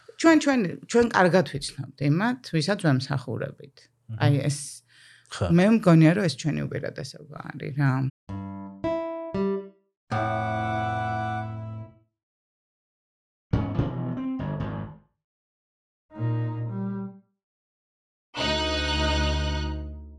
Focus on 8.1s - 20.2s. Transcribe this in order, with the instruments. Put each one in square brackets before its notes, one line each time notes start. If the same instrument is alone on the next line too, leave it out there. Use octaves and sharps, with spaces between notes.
[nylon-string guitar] G2
E4
G3
[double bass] F1 E4 [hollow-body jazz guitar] A2 [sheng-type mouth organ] F#5 D6
[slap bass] E2 G#2 E3 C#4
G2 B2 E3 F3
C4
G1 F2
G#1 F2
[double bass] A#2 D#4
G3
[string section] D2 D#4 F#6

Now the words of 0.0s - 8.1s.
ჩვენ ჩვენ ჩვენ კარგად ვიცნობთ იმათ, ვისაც ვემსახურებით. აი ეს მე მგონია რომ ეს ჩვენი უპირატესობა არის რა.